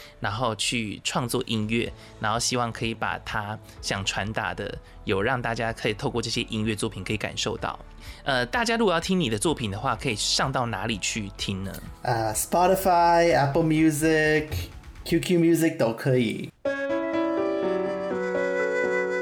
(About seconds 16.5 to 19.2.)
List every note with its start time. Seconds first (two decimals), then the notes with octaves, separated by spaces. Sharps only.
16.65 C#4 C#5
16.89 E4 C#5
17.01 E5
17.13 E4 D5
17.37 G4
17.63 F#3
17.86 F#3
18.11 F#3 B4
18.35 C#4
18.59 A4
18.83 F#3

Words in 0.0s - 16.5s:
然后去创作音乐，然后希望可以把他想传达的，有让大家可以透过这些音乐作品可以感受到。呃，大家如果要听你的作品的话，可以上到哪里去听呢？啊、uh,，Spotify、Apple Music、QQ Music 都可以。